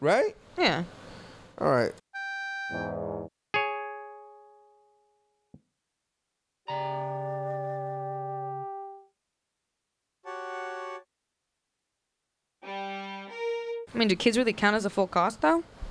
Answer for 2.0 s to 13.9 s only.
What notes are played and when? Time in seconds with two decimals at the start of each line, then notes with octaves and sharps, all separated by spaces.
2.15 G5
2.70 E2 G#2
3.54 G#4 C#5
6.68 C#3 G4 D5 A#5
10.26 F#4 G4 C#5 F#5 A5
12.65 G3
13.31 A#4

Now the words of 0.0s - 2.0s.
right? Yeah. All right.